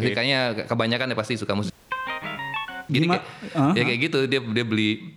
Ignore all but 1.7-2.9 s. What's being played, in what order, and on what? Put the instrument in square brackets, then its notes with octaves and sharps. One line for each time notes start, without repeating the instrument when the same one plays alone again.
[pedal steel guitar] C5
C4 A#4 D#5
D#3 G3 G#3 E5 F5
C#3 A#5
A5 C#6
F#3 C4 F#5 F#6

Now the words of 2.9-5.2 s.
Jadi Gima- kayak, Ah, ya ah. kayak gitu dia dia beli